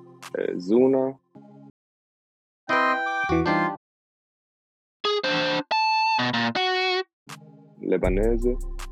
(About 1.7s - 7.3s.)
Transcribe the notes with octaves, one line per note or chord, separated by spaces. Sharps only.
C4 E4 B4 D#5 G5 C6
D6
E2 E3 F#4
E3 G3 D4 D#4 F4 G4 C5 G5
G#4
D4 C5
A5
B2
A#2
F#4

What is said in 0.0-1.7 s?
Eh, Zuna,